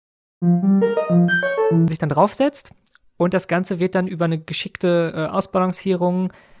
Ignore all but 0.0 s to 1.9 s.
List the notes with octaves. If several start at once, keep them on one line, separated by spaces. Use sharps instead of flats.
F3
G3
A#4
D#5
F3
G6
C#5
A4
E3